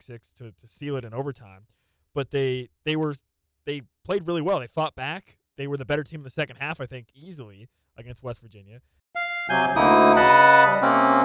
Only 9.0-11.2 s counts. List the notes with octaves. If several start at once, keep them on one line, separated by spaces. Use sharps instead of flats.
F5
C3 F#3 G#5 G6
D2 D3 A#3 D#4 E4 D#6
C#3 B4 D#5 F#5 A5 B5
G3
C3 A#3 C4 C#4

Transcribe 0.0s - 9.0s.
six to, to seal it in overtime. But they they were they played really well. They fought back. They were the better team in the second half, I think, easily against West Virginia.